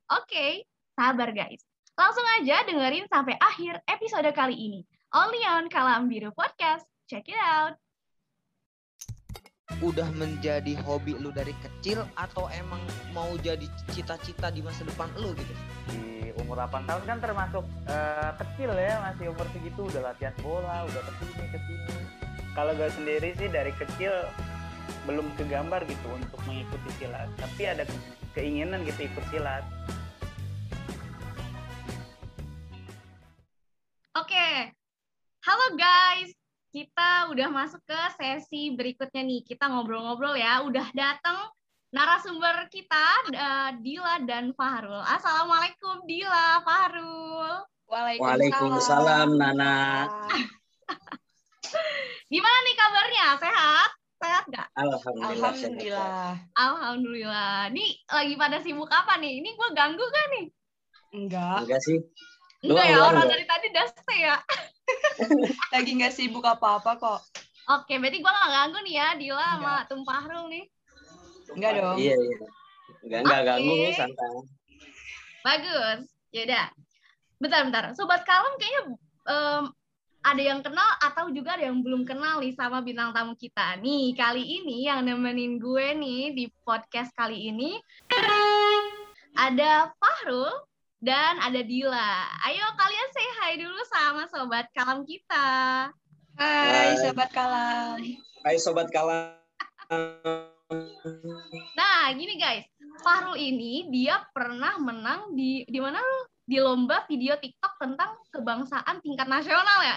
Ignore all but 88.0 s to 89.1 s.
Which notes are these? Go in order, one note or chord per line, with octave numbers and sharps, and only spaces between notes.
B4
G4
A4
G#4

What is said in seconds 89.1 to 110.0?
ada Fahrul dan ada Dila. Ayo kalian say hi dulu sama Sobat Kalem kita. Hai, Hai. sahabat kalam. Hai sobat kalam. Nah, gini guys. Fahrul ini dia pernah menang di di mana lu? Di lomba video TikTok tentang kebangsaan tingkat nasional ya.